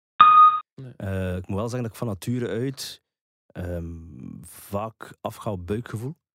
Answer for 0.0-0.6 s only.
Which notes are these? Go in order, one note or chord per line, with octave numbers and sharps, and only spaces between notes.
D#6